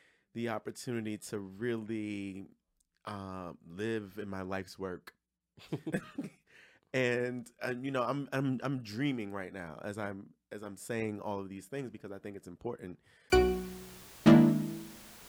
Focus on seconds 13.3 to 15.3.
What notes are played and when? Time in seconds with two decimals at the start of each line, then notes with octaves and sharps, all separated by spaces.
13.32 B1 F#4 F#6 D7
14.26 D#3 G#3 A#3 D4 E4